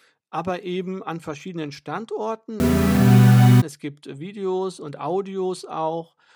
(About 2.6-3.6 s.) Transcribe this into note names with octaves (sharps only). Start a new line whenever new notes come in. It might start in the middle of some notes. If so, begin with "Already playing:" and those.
Already playing: E2 C#3 G3 B3 E5
B2 G3 B3 F#5